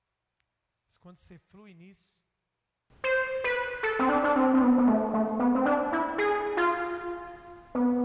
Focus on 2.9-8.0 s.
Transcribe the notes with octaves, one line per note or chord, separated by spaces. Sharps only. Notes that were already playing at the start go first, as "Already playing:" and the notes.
C5
B4
A4
C4
D4
D4
C4
C4
B3
B3
A3
A3
B3
C4
D4
E4
G#4
F4
B3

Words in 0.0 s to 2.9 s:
Mas quando você flui nisso,